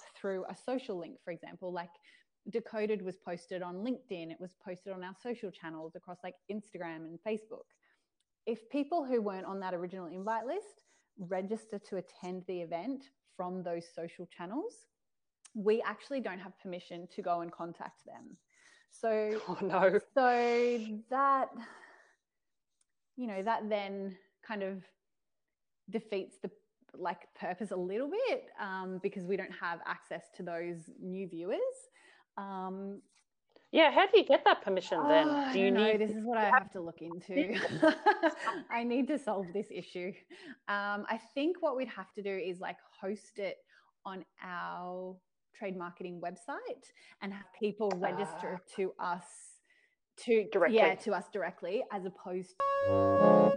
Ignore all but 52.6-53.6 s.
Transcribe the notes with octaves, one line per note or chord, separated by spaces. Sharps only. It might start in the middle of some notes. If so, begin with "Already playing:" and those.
Already playing: C#5
G2
D3 F3 G#3